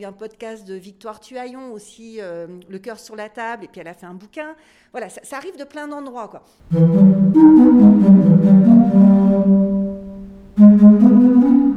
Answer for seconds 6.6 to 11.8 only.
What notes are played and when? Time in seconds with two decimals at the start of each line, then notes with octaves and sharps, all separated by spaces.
6.70 E3
6.92 G3
7.34 D#4
7.55 B3
7.77 G#3
7.99 G3
8.20 E3
8.42 G3
8.64 A#3
8.84 G3
10.57 G#3
10.77 G#3
11.00 B3
11.20 B3
11.33 B3
11.41 C#4